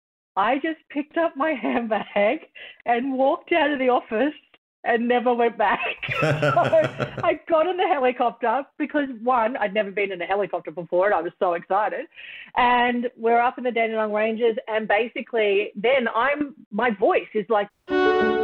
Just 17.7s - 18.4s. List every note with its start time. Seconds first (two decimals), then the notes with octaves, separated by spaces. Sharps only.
17.90 D4 F#4
18.05 A4
18.21 A3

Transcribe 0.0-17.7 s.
I just picked up my handbag and walked out of the office and never went back. so I got in the helicopter because one, I'd never been in a helicopter before and I was so excited. And we're up in the Dandenong Ranges and basically then I'm my voice is like